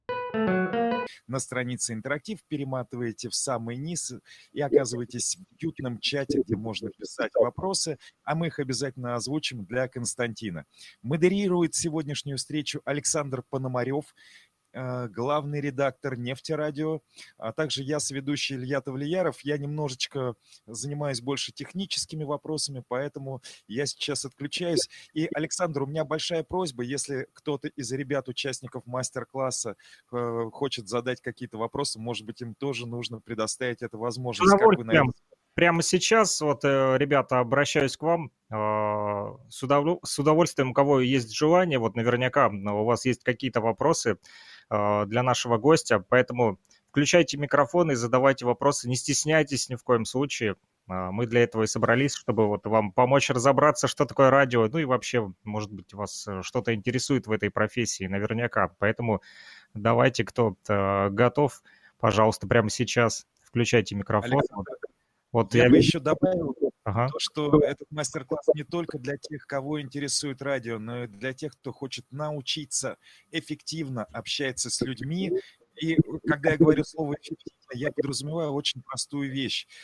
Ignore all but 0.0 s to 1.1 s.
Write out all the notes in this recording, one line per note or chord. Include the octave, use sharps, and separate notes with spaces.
B4
A3
F#3
A#3
B4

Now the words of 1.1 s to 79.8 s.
На странице интерактив перематываете в самый низ и оказываетесь в уютном чате, где можно писать вопросы, а мы их обязательно озвучим для Константина. Модерирует сегодняшнюю встречу Александр Пономарев, главный редактор «Нефтерадио», а также я, соведущий Илья Тавлияров. Я немножечко занимаюсь больше техническими вопросами, поэтому я сейчас отключаюсь. И, Александр, у меня большая просьба, если кто-то из ребят, участников мастер-класса, э, хочет задать какие-то вопросы, может быть, им тоже нужно предоставить эту возможность. Как вы, наверное... Прямо сейчас, вот, э, ребята, обращаюсь к вам с удовольствием, у кого есть желание, вот наверняка у вас есть какие-то вопросы, Э, для нашего гостя. Поэтому включайте микрофон и задавайте вопросы. Не стесняйтесь ни в коем случае. Э, мы для этого и собрались, чтобы вот вам помочь разобраться, что такое радио. Ну и вообще, может быть, вас э, что-то интересует в этой профессии, наверняка. Поэтому давайте, кто готов, пожалуйста, прямо сейчас включайте микрофон. Александр, вот я, я бы еще добавил ага. то, что этот мастер-класс не только для тех, кого интересует радио, но и для тех, кто хочет научиться эффективно общаться с людьми. И когда я говорю слово «эффективно», я подразумеваю очень простую вещь.